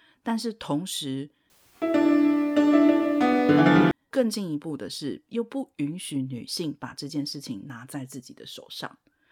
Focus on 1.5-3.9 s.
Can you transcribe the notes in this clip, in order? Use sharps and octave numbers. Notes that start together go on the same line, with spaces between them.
E4
D4
D4
E4
D4
B3
D3
E3
F3
G3